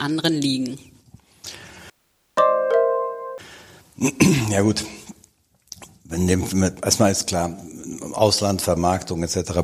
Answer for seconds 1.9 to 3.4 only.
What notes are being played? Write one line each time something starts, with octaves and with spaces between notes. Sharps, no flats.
C5 D5 D#5 D6
A#4 E5